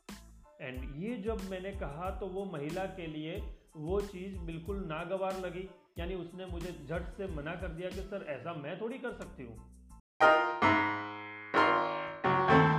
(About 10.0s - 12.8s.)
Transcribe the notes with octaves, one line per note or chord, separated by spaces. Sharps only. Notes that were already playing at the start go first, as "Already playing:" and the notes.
F4 A#4 D#5 G5
G#2 E5 A#5 B5
G#1 F4 A#4 C6
C#2 F#3
D#2 A3 C4